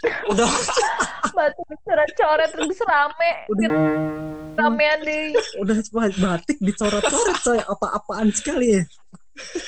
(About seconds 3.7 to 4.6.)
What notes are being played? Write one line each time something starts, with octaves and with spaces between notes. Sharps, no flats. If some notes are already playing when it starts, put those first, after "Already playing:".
Already playing: D#3